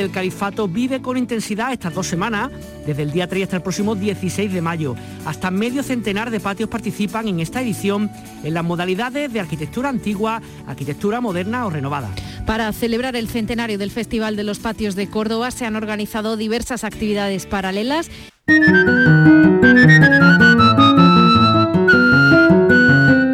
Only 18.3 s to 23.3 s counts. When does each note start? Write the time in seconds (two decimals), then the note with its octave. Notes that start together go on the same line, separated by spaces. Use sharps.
18.48 D#4 A#6
18.61 A6
18.67 F#3
18.73 G6
18.86 B3 F#6
18.97 G6
19.06 D#3 F#6
19.25 D#4
19.43 F#3
19.62 B3 G6
19.75 A6
19.83 D#3
19.88 A#6
20.01 C#4 G#6
20.11 G#6
20.20 F3 F6
20.30 F#6
20.40 A#3 F#6
20.58 A2 E6
20.77 C#4 D#6
20.97 F3 E6
21.16 A#3
21.35 A2
21.54 E4
21.74 F#3
21.88 F#6
21.92 B3 F6
22.12 C#3
22.31 E4
22.49 F#3
22.69 B3 F#6
22.88 C#3
23.08 C4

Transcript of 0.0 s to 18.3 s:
del califato vive con intensidad estas dos semanas, desde el día 3 hasta el próximo 16 de mayo. Hasta medio centenar de patios participan en esta edición en las modalidades de arquitectura antigua, arquitectura moderna o renovada. Para celebrar el centenario del Festival de los Patios de Córdoba se han organizado diversas actividades paralelas,